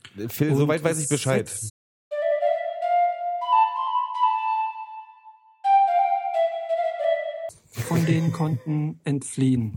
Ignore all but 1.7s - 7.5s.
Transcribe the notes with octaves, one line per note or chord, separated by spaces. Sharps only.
D5
E5
D5
F5
E5
F5
B5
A5
C6
B5
B5
A5
G5
F5
G5
E5
E5
F5
E5
D5
E5